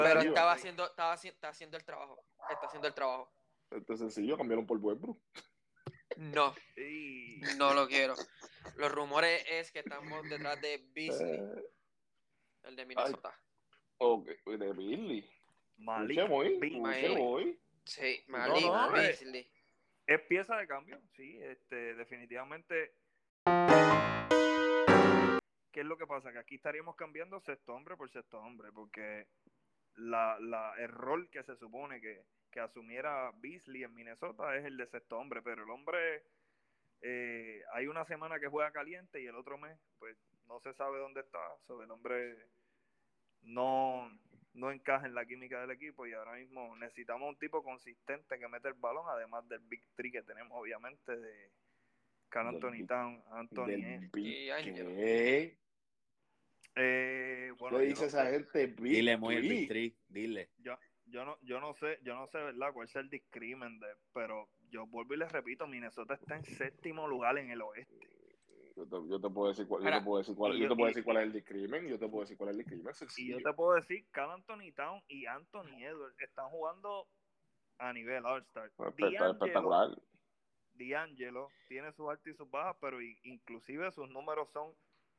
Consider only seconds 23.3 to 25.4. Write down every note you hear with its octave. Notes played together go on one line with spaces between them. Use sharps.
F3
D#3 D4 G#4 B4 D#5
A1 C6
D#4 B4
G#1 G2 F#3 C4 G4 A#4